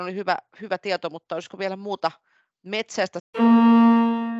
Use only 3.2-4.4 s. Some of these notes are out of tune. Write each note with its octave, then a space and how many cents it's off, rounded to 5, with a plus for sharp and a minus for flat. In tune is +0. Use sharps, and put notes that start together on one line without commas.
A#3 -15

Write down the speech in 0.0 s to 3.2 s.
oli hyvä, hyvä tieto, mutta olisiko vielä muuta metsästä